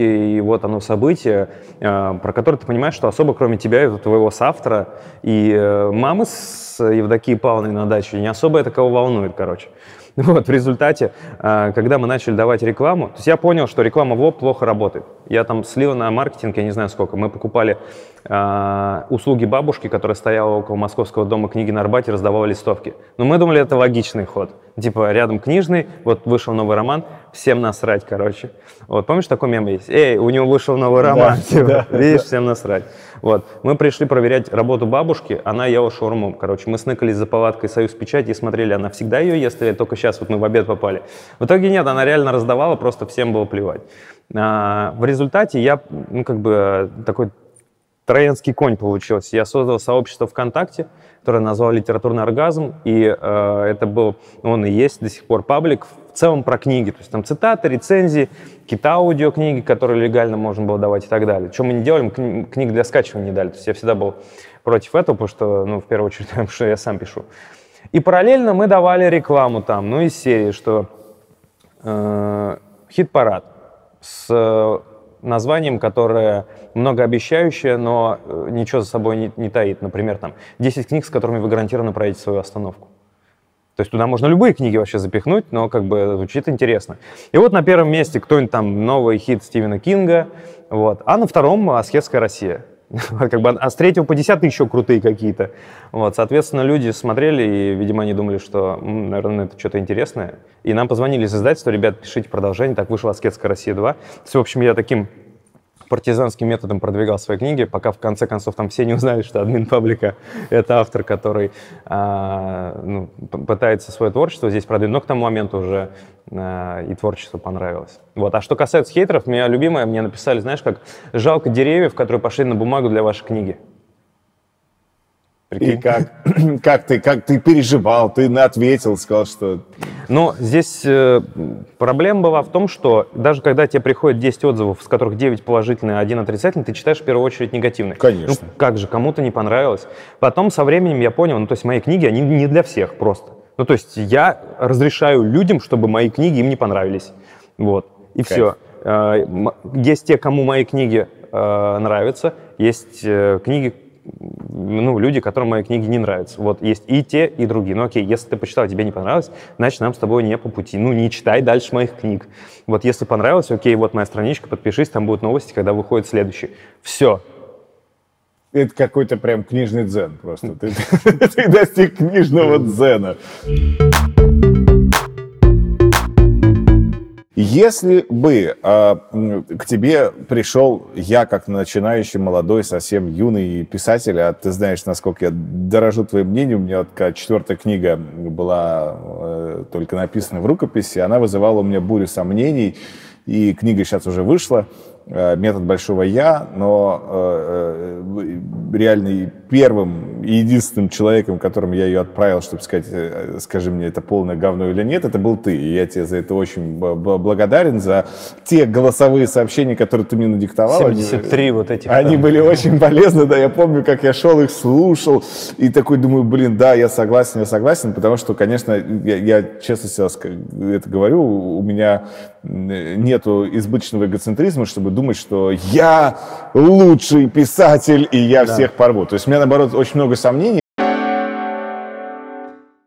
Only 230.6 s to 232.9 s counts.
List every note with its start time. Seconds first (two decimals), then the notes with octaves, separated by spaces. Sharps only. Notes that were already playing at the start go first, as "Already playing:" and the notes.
230.78 A3 C4 D4 G4 C#5 F#5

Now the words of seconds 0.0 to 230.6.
и вот оно событие, э, про которое ты понимаешь, что особо кроме тебя и твоего соавтора и э, мамы с Евдокией Павловной на даче не особо это кого волнует, короче. Вот, в результате, а, когда мы начали давать рекламу, то есть я понял, что реклама в лоб плохо работает. Я там слил на маркетинг, я не знаю сколько. Мы покупали а, услуги бабушки, которая стояла около Московского дома книги на Арбате, раздавала листовки. Но мы думали, это логичный ход. Типа, рядом книжный, вот вышел новый роман, всем насрать, короче. Вот, помнишь, такой мем есть? Эй, у него вышел новый роман, типа, видишь, всем насрать. Вот, мы пришли проверять работу бабушки, она ела шаурму, короче. Мы сныкались за палаткой «Союз печати» и смотрели, она всегда ее ест или только сейчас вот мы в обед попали. В итоге нет, она реально раздавала, просто всем было плевать. А, в результате я, ну, как бы, такой троянский конь получился. Я создал сообщество ВКонтакте, которое назвал «Литературный оргазм», и э, это был, он и есть до сих пор паблик, целом про книги, то есть там цитаты, рецензии, какие-то аудиокниги, которые легально можно было давать и так далее. Чем мы не делали, книг для скачивания не дали, то есть я всегда был против этого, потому что, ну, в первую очередь, потому что я сам пишу. И параллельно мы давали рекламу там, ну, из серии, что э, хит-парад с э, названием, которое многообещающее, но э, ничего за собой не, не таит. Например, там 10 книг, с которыми вы гарантированно пройдете свою остановку. То есть туда можно любые книги вообще запихнуть, но как бы звучит интересно. И вот на первом месте кто-нибудь там новый хит Стивена Кинга, вот, а на втором «Аскетская Россия». как бы, а с третьего по десятый еще крутые какие-то. Вот, соответственно, люди смотрели, и, видимо, они думали, что, наверное, это что-то интересное. И нам позвонили из издательства, ребят, пишите продолжение. Так вышла «Аскетская Россия 2». То есть, в общем, я таким партизанским методом продвигал свои книги, пока в конце концов там все не узнали, что админ паблика— это автор, который а, ну, пытается свое творчество здесь продвинуть, но к тому моменту уже а, и творчество понравилось. Вот. А что касается хейтеров, меня любимое, мне написали, знаешь, как «жалко деревьев, которые пошли на бумагу для вашей книги». И Прикинь? как, как, ты, как ты переживал, ты ответил, сказал, что Но здесь э, проблема была в том, что даже когда тебе приходит 10 отзывов, с которых 9 положительные, а один отрицательный, ты читаешь в первую очередь негативный. Конечно. Ну, как же, кому-то не понравилось. Потом со временем я понял, ну, то есть мои книги, они не для всех просто. Ну, то есть я разрешаю людям, чтобы мои книги им не понравились. Вот. И Кайф. все. Есть те, кому мои книги э, нравятся, есть э, книги, ну, люди, которым мои книги не нравятся. Вот, есть и те, и другие. Ну, окей, если ты почитал, тебе не понравилось, значит, нам с тобой не по пути. Ну, не читай дальше моих книг. Вот, если понравилось, окей, вот моя страничка, подпишись, там будут новости, когда выходит следующий. Все. это какой-то прям книжный дзен просто. Ты, достиг книжного дзена. Если бы м, к тебе пришел я, как начинающий молодой, совсем юный писатель, а ты знаешь, насколько я дорожу твоим мнением, у меня вот четвертая книга была э, только написана в рукописи, она вызывала у меня бурю сомнений, и книга сейчас уже вышла, э, «Метод большого я», но э, э, реально первым и единственным человеком, которому я ее отправил, чтобы сказать, э, скажи мне, это полное говно или нет, это был ты. И я тебе за это очень благодарен, за те голосовые сообщения, которые ты мне надиктовал. Они- 73 вот этих. они да. были очень полезны, да, я помню, как я шел их слушал, и такой думаю, блин, да, я согласен, я согласен, потому что, конечно, я, я честно ска- это говорю, у меня нету избыточного эгоцентризма, чтобы думать, что я лучший писатель, и я всех порву. То есть у меня, наоборот, очень много сомнений,